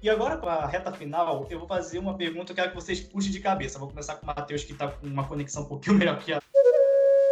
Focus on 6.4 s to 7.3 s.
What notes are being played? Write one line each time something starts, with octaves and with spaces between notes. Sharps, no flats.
C#5
B4
D#5
C#5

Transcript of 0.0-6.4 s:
E agora, para a reta final, eu vou fazer uma pergunta eu quero que vocês puxem de cabeça. Vou começar com o Matheus, que está com uma conexão um pouquinho melhor que a